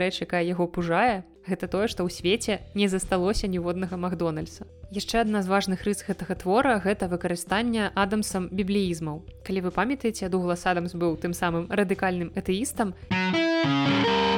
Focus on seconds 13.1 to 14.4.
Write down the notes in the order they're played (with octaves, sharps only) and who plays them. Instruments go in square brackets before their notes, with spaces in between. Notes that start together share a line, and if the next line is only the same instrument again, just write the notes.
[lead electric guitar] F#3
E4
C#3
G3 C#4
G3 A#4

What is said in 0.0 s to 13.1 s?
рэч якая яго пужае гэта тое што ў свеце не засталося ніводнага макдональдса. Яшчэ адна з важных рыс гэтага твора гэта выкарыстанне адамсам біблеізмаў. Калі вы памятаеце дуглас адамс быў тым самым радыкальным этэістам